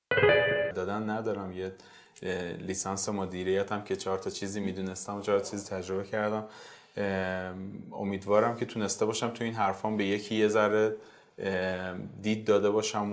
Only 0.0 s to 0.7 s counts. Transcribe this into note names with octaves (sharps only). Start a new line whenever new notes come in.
B4
C5
G#4
D5